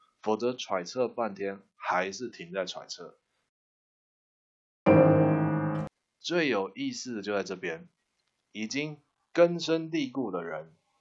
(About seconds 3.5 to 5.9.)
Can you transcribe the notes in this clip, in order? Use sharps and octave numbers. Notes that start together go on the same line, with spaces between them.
A1 G#2 D#3 C5 D7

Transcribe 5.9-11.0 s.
最有意思的就在这边。已经根深蒂固的人，